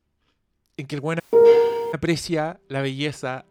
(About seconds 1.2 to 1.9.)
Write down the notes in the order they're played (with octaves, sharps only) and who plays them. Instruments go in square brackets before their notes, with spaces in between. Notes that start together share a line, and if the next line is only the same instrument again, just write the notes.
[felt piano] A#4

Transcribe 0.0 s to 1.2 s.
en que el weón